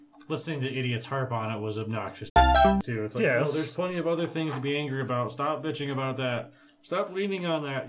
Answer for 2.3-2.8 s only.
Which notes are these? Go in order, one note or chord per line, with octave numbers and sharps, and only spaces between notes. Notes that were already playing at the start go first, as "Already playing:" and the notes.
C2 F5 A5
E5 G5
G3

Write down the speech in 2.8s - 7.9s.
too. It's like, Yes. well, there's plenty of other things to be angry about. Stop bitching about that. Stop leaning on that.